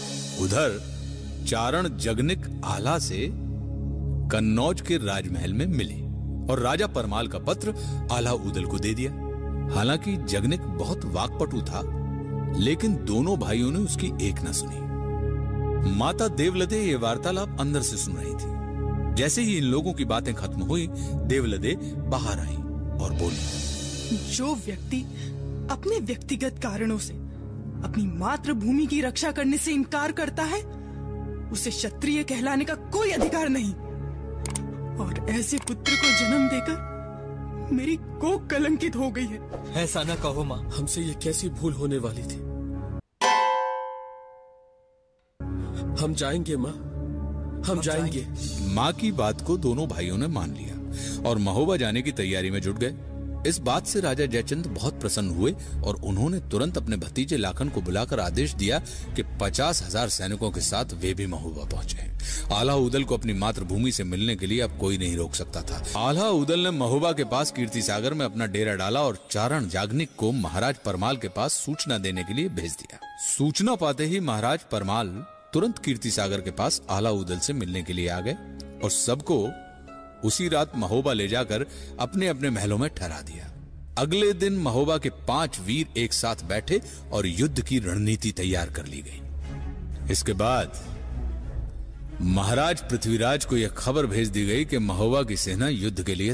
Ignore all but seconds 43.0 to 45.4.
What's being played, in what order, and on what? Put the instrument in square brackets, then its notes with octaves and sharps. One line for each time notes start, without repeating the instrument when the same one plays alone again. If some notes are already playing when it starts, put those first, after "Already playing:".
[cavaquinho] C5 F#5 A5 B5